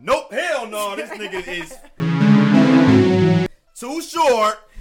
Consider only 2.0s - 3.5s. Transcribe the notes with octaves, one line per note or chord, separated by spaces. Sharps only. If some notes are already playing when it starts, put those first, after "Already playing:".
Already playing: C#3 E3
D3 G#3
E3 C4
G#2 F#3
E3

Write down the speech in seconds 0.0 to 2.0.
nope, hell no, this nigga is